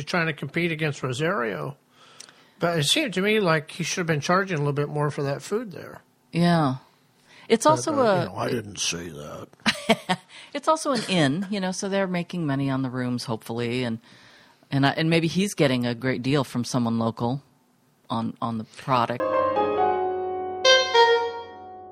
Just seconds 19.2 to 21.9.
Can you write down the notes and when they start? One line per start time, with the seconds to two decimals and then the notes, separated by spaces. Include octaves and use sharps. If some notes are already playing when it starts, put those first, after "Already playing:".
Already playing: D#4 C5 C#5 C6
19.33 C5 C6
19.56 G#4 G#5
19.77 F#4 F#5
20.65 C5
20.94 A#4